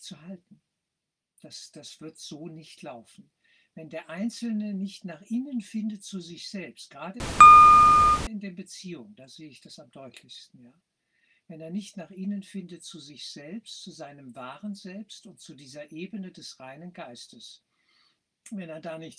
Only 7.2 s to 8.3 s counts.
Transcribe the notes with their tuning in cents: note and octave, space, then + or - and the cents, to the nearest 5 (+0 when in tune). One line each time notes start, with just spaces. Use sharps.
D#6 -40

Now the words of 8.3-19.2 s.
in der Beziehung, da sehe ich das am deutlichsten, ja. Wenn er nicht nach innen findet zu sich selbst, zu seinem wahren Selbst und zu dieser Ebene des reinen Geistes, wenn er da nicht